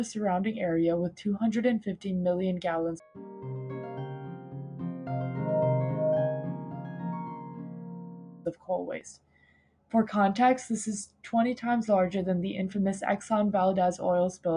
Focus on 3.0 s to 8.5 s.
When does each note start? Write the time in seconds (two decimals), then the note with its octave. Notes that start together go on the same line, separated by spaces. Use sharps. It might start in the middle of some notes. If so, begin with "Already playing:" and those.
Already playing: C#5
3.15 G3 A#3 C#4
3.42 C3 C5
3.55 C5
3.69 G3 A#3 C#4 C#5
3.83 F5
3.96 C#3 G5
4.24 F3 C4
4.51 C#3
4.79 F3 C4
5.06 C3 F5
5.21 C5
5.35 D#3 G#3 C4 A#4
5.49 A#4
5.62 C3 C5
5.80 C#5
5.89 D#3 G#3 C4
6.12 C#3 G5 G#5
6.43 F3 A#3 C#4
6.71 C#3 F5
6.85 G#5
6.99 F3 A#3 C#4 A#5
7.12 C#6
7.26 F3 C6
7.54 A#3 C#4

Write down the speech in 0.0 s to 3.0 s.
surrounding area with 250 million gallons